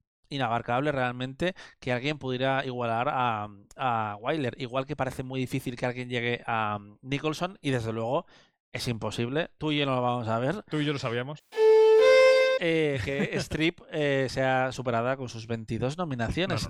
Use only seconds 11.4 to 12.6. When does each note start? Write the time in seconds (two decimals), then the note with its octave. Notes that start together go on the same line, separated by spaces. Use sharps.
11.54 A4
12.01 C5